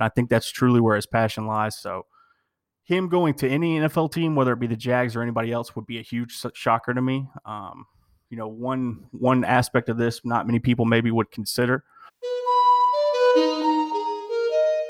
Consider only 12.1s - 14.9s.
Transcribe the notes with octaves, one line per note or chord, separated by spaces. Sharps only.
B4
B5
D5
B4
D#4
A#5
G#4
A#4
D#5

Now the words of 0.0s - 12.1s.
And I think that's truly where his passion lies. So him going to any NFL team, whether it be the Jags or anybody else, would be a huge shocker to me. Um, you know, one one aspect of this, not many people maybe would consider